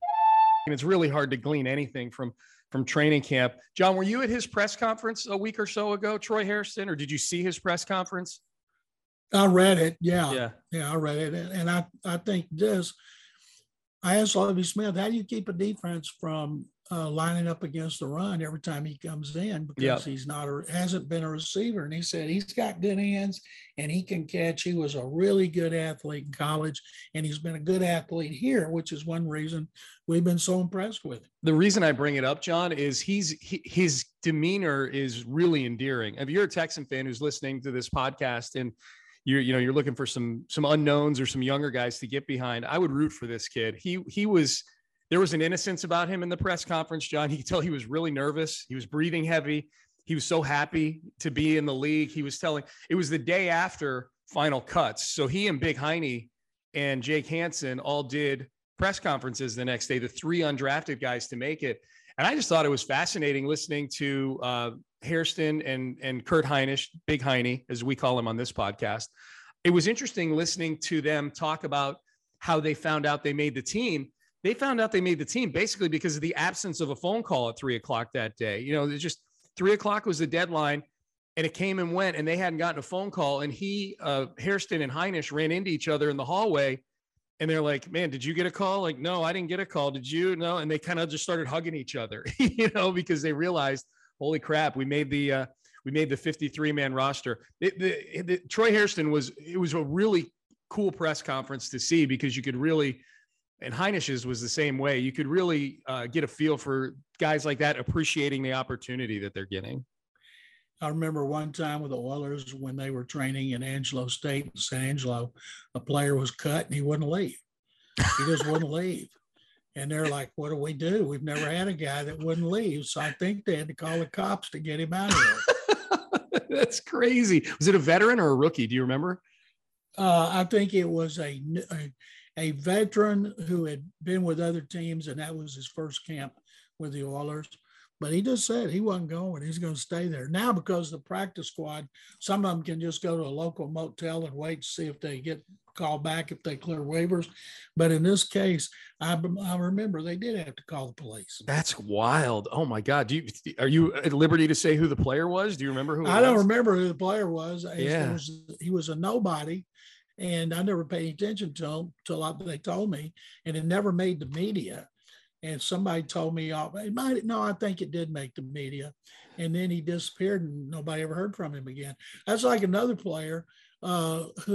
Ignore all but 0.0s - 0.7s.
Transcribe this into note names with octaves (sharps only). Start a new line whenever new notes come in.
F5
G#5
A5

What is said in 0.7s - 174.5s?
and it's really hard to glean anything from from training camp. John, were you at his press conference a week or so ago, Troy Hairston, or did you see his press conference? I read it. Yeah, yeah, yeah. I read it, and I I think this. I asked Lovie Smith, how do you keep a defense from uh, lining up against the run every time he comes in because yep. he's not a, hasn't been a receiver. And he said he's got good hands and he can catch. He was a really good athlete in college, and he's been a good athlete here, which is one reason we've been so impressed with him. The reason I bring it up, John, is he's he, his demeanor is really endearing. If you're a Texan fan who's listening to this podcast and you're you know you're looking for some some unknowns or some younger guys to get behind, I would root for this kid. He he was there was an innocence about him in the press conference, John. You could tell he was really nervous. He was breathing heavy. He was so happy to be in the league. He was telling it was the day after final cuts. So he and Big Heine and Jake Hansen all did press conferences the next day, the three undrafted guys to make it. And I just thought it was fascinating listening to uh, Hairston and, and Kurt Hinish, Big Heine, as we call him on this podcast. It was interesting listening to them talk about how they found out they made the team they found out they made the team basically because of the absence of a phone call at three o'clock that day. You know, it's just three o'clock was the deadline and it came and went and they hadn't gotten a phone call. And he, uh, Hairston and Hinish ran into each other in the hallway and they're like, man, did you get a call? Like, no, I didn't get a call. Did you? No. And they kind of just started hugging each other, you know, because they realized, holy crap, we made the, uh, we made the 53 man roster. It, the, the, Troy Hairston was, it was a really cool press conference to see because you could really, and Hinish's was the same way. You could really uh, get a feel for guys like that appreciating the opportunity that they're getting. I remember one time with the Oilers when they were training in Angelo State in San Angelo, a player was cut and he wouldn't leave. He just wouldn't leave. And they're like, what do we do? We've never had a guy that wouldn't leave. So I think they had to call the cops to get him out of there. That's crazy. Was it a veteran or a rookie? Do you remember? Uh, I think it was a, a, a veteran who had been with other teams, and that was his first camp with the Oilers. But he just said he wasn't going. He's going to stay there. Now, because the practice squad, some of them can just go to a local motel and wait to see if they get called back if they clear waivers. But in this case, I, I remember they did have to call the police. That's wild. Oh my God. Do you are you at liberty to say who the player was? Do you remember who? I don't remember who the player was. Yeah. Was, he was a nobody. And I never paid attention to him until they told me, and it never made the media and somebody told me, oh, it might, no, I think it did make the media. And then he disappeared and nobody ever heard from him again. That's like another player uh, who